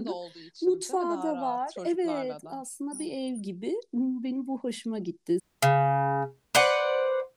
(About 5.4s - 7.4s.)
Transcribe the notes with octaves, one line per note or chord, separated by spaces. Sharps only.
C#3
B4 C5 D5 F#5